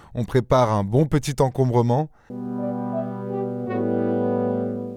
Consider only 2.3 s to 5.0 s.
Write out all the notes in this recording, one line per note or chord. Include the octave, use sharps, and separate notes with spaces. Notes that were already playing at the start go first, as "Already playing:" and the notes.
Already playing: B2 G3 B3
D5
E5
G4
A2 G3 B3 F#4